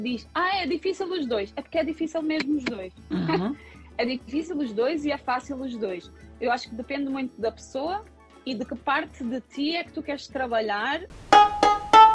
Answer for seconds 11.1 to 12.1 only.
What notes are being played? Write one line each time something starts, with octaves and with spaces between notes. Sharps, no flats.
G#4
G#4
A4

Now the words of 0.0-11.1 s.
diz, ah, é difícil os dois. É porque é difícil mesmo os dois. Uhum. é difícil os dois e é fácil os dois. Eu acho que depende muito da pessoa e de que parte de ti é que tu queres trabalhar